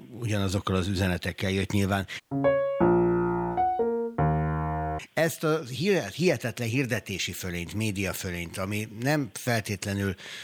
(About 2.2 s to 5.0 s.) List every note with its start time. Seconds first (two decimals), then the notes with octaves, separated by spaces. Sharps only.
2.31 C#3
2.44 C#5
2.81 A#1
3.57 F#5
3.79 A#3
4.18 D#2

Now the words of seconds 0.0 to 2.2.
ugyanazokkal az üzenetekkel jött nyilván.